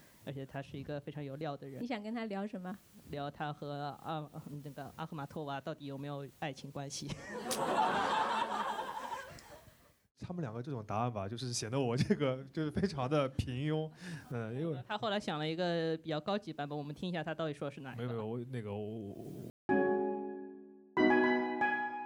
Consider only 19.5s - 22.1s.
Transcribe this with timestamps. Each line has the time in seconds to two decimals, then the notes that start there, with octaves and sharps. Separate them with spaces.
19.69 G#3 C#4 F#4 G#5
20.97 B3 D#4 F#4 B5
21.10 G#5
21.24 B5
21.61 G#5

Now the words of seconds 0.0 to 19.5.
而且他是一个非常有料的人你。想跟他聊什么？聊他和阿那个阿赫玛托娃到底有没有爱情关系？他们两个这种答案吧，就是显得我这个 就是非常的平庸，嗯，因为他后来想了一个比较高级版本，我们听一下他到底说的是哪一个。没有没有，我那个我我